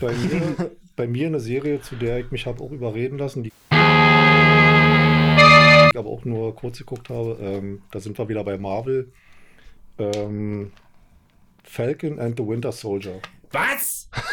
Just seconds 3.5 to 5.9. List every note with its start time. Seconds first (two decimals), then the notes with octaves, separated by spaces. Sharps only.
3.72 D#2 F3 G#4
5.37 D5 D#6 C7